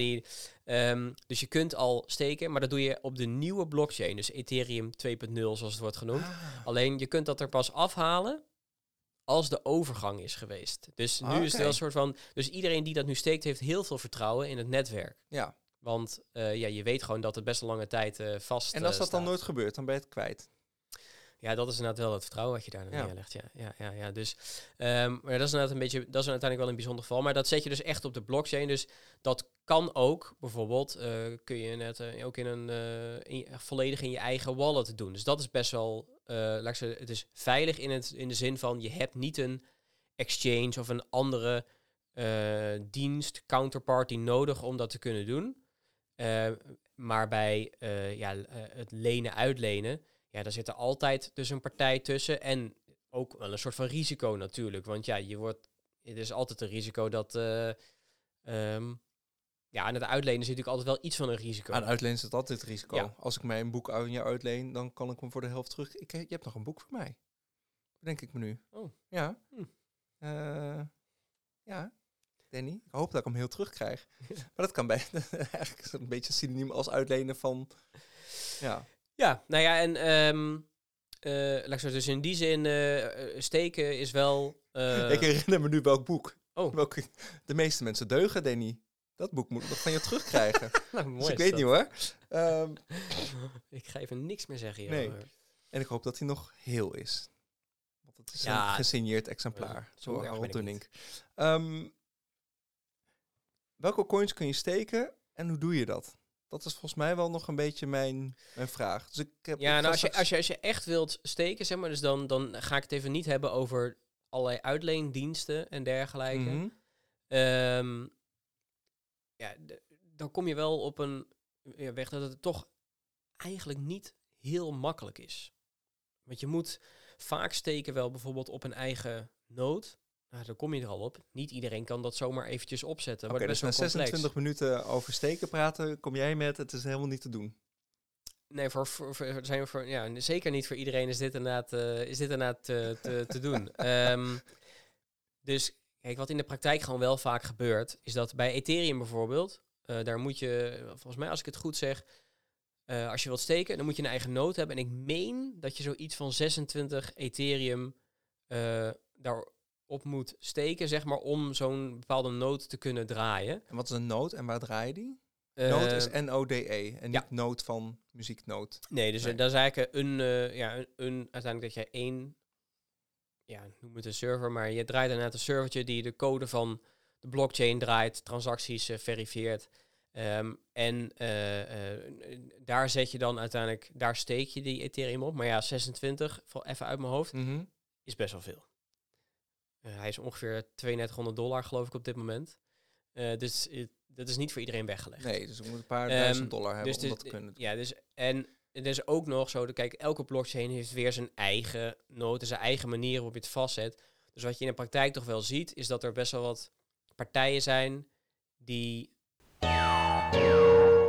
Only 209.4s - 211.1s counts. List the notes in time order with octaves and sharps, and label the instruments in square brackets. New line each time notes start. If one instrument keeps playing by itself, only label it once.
[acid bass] E2 [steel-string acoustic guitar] D#5 [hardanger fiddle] F#5 A5
[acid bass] F2 [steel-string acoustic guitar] A#2 C#3 A#4 [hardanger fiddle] C#5